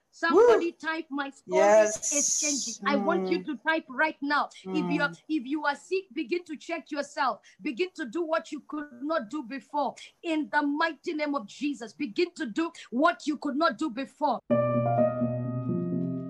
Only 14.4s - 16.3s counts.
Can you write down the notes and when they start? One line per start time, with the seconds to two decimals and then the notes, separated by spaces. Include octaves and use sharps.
14.50 B2 D5
14.74 B2
14.86 F5
14.98 B2 D#5
15.21 B2
15.45 C3
15.69 F3
15.92 C3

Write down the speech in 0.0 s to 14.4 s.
Somebody type my story Yes. is changing. I want you Mm. to type right now. If you are Mm. if you are sick, begin to check yourself. Begin to do what you could not do before. In the mighty name of Jesus, begin to do what you could not do before.